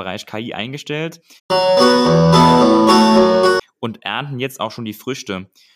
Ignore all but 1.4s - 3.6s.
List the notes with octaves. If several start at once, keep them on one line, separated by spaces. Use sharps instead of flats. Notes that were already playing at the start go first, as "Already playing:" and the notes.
F#3
B3 F#4
E2
B2 B3 E4 A4
A2
A3 F#4 A4 C#5
F#2
F#4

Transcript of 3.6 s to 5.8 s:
und ernten jetzt auch schon die Früchte.